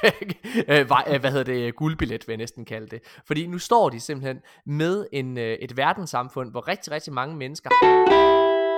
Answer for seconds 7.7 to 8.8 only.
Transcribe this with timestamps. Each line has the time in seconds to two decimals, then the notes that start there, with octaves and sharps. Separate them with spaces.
7.71 B4
7.82 F#4 A4
8.07 F#4
8.10 E4 G4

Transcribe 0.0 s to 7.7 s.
hvad hedder det, guldbillet vil jeg næsten kalde det. Fordi nu står de simpelthen med en, øh, et verdenssamfund, hvor rigtig, rigtig mange mennesker